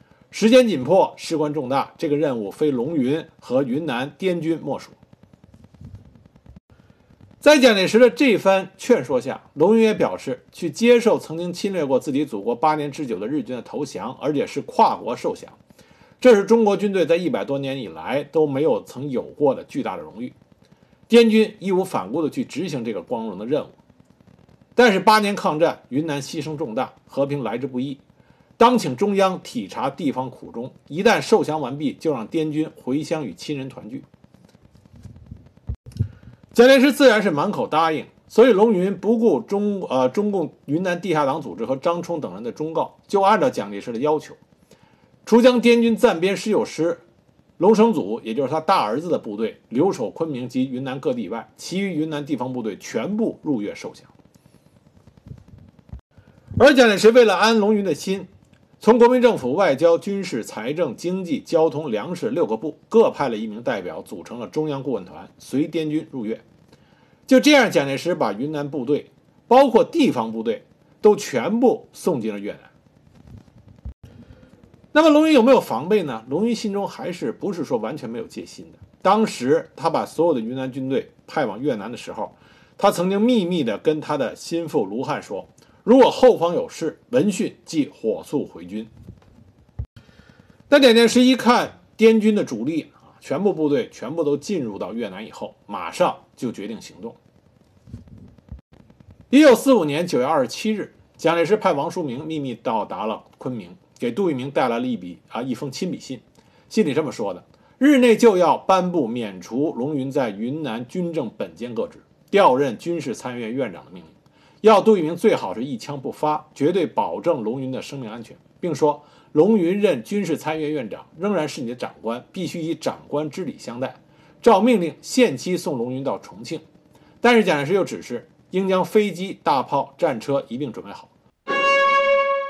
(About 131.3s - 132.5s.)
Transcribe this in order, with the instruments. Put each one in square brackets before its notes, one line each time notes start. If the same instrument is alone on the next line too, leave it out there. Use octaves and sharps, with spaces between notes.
[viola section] C#5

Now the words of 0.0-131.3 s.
时间紧迫，事关重大，这个任务非龙云和云南滇军莫属。在蒋介石的这番劝说下，龙云也表示去接受曾经侵略过自己祖国八年之久的日军的投降，而且是跨国受降，这是中国军队在一百多年以来都没有曾有过的巨大的荣誉。滇军义无反顾地去执行这个光荣的任务。但是八年抗战，云南牺牲重大，和平来之不易。当请中央体察地方苦衷，一旦受降完毕，就让滇军回乡与亲人团聚。蒋介石自然是满口答应，所以龙云不顾中呃中共云南地下党组织和张冲等人的忠告，就按照蒋介石的要求，除将滇军暂编十九师龙生祖，也就是他大儿子的部队留守昆明及云南各地外，其余云南地方部队全部入粤受降。而蒋介石为了安龙云的心。从国民政府外交、军事、财政、经济、交通、粮食六个部各派了一名代表，组成了中央顾问团，随滇军入粤。就这样，蒋介石把云南部队，包括地方部队，都全部送进了越南。那么，龙云有没有防备呢？龙云心中还是不是说完全没有戒心的。当时他把所有的云南军队派往越南的时候，他曾经秘密地跟他的心腹卢汉说。如果后方有事，闻讯即火速回军。但蒋介石一看滇军的主力啊，全部部队全部都进入到越南以后，马上就决定行动。一九四五年九月二十七日，蒋介石派王叔明秘密到达了昆明，给杜聿明带来了一笔啊一封亲笔信，信里这么说的：日内就要颁布免除龙云在云南军政本兼各职，调任军事参议院院长的命令。要杜聿明最好是一枪不发，绝对保证龙云的生命安全，并说龙云任军事参议院院长，仍然是你的长官，必须以长官之礼相待。照命令，限期送龙云到重庆。但是蒋介石又指示，应将飞机、大炮、战车一并准备好。